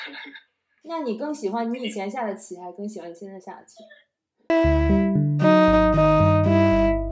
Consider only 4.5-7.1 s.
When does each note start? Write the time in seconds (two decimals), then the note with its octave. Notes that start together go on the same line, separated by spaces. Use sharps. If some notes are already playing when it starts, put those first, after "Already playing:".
Already playing: E4
4.64 D2
4.90 G3
5.15 D3
5.42 F#3 D#4
5.68 G#1
5.94 D#3 D#4
6.20 G2
6.46 G3 E4
6.72 G1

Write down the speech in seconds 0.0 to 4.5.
那你更喜欢你以前下的棋，还是更喜欢你现在下的棋？